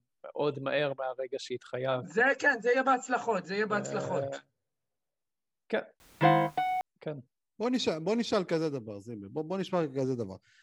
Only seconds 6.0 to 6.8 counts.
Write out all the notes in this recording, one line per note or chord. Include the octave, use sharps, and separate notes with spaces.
D#3 G#3 E4 C5 F5 F#5
F#5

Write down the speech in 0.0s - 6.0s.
מאוד מהר מהרגע שהתחייבת. זה כן, זה יהיה בהצלחות, זה יהיה בהצלחות. אה, כן,